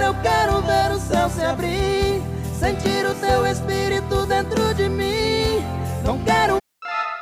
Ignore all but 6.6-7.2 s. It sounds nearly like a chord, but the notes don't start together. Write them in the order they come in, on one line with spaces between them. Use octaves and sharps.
E6 F5 A5 D#6 E5